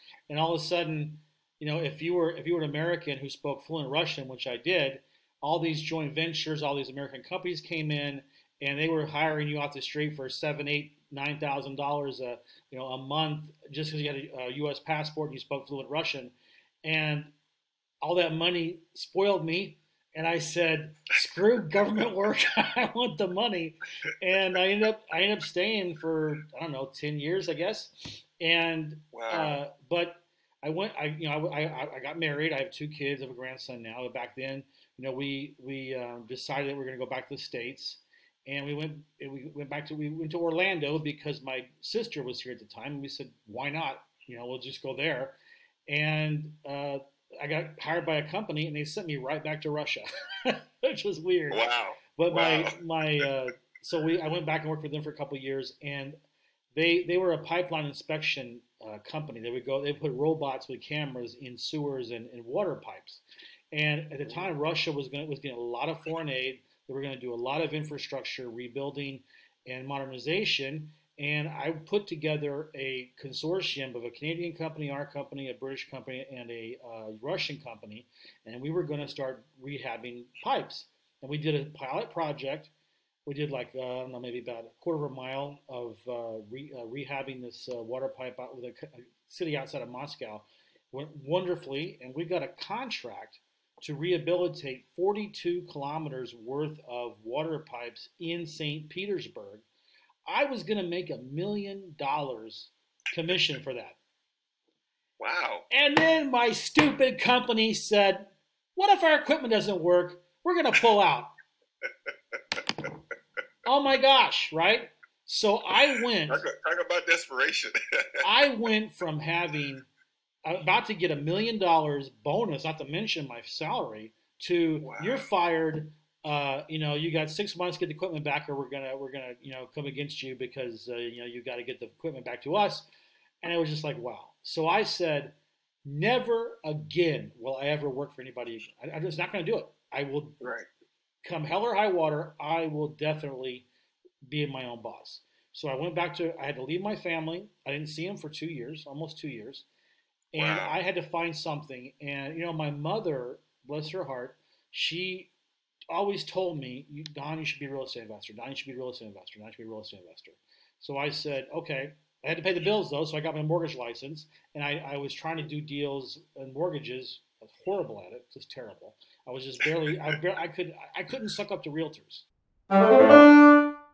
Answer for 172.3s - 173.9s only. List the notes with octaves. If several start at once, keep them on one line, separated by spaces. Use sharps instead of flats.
G3
A3
C4
A2
D4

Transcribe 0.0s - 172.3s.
And all of a sudden, you know, if you were if you were an American who spoke fluent Russian, which I did, all these joint ventures, all these American companies came in and they were hiring you off the street for seven, eight, nine thousand dollars a you know a month just because you had a, a, U.S. passport and you spoke fluent Russian, and all that money spoiled me. And I said, "Screw government work! I want the money." And I ended up I ended up staying for I don't know ten years, I guess. And wow. uh, but I went. I you know I, I, got married. I have two kids. I have a grandson now. But back then, you know, we we um, decided that we are going to go back to the states and we went we went back to we went to Orlando because my sister was here at the time. And we said, why not? You know, we'll just go there. and uh, I got hired by a company, and they sent me right back to Russia, which was weird. Wow. But wow. my my uh, so we I went back and worked with them for a couple years, and they they were a pipeline inspection uh, company. They would go they put robots with cameras in sewers and, and water pipes. And at the time, Russia was going was getting a lot of foreign aid. Were going to do a lot of infrastructure rebuilding and modernization. And I put together a consortium of a Canadian company, our company, a British company, and a uh, Russian company. And we were going to start rehabbing pipes. And we did a pilot project. We did like, uh, I don't know, maybe about a quarter of a mile of uh, re, uh, rehabbing this uh, water pipe out with a, a city outside of Moscow. Went wonderfully. And we got a contract to rehabilitate 42 kilometers worth of water pipes in St. Petersburg. I was going to make a million dollars commission for that. Wow. And then my stupid company said, What if our equipment doesn't work? We're going to pull out. oh my gosh, right? So I went. Talk, talk about desperation. I went from having about to get a million dollars bonus, not to mention my salary, to wow. you're fired. Uh, you know, you got six months to get the equipment back, or we're gonna we're gonna you know come against you because uh, you know you got to get the equipment back to us. And it was just like wow. So I said, never again will I ever work for anybody. I, I'm just not going to do it. I will right. come hell or high water. I will definitely be my own boss. So I went back to. I had to leave my family. I didn't see him for two years, almost two years and wow. I had to find something. And you know, my mother, bless her heart, she always told me, "Don, you should be a real estate investor. Don, you should be a real estate investor. Don, you should be a real estate investor." So I said, "Okay." I had to pay the bills though, so I got my mortgage license, and I, I was trying to do deals and mortgages. I was horrible at it, just terrible. I was just barely. I, I could. I couldn't suck up to realtors.